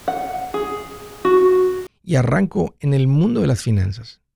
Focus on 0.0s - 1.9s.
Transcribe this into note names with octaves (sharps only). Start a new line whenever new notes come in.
F#5
G#4
F#4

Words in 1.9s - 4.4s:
Y arranco en el mundo de las finanzas.